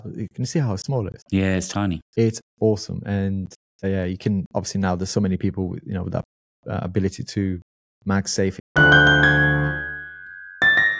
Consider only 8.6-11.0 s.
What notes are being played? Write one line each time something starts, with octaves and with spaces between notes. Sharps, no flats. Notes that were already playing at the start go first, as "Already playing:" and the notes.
D2 D3 F3 F#6
G6
G6
G#6
A6
A#6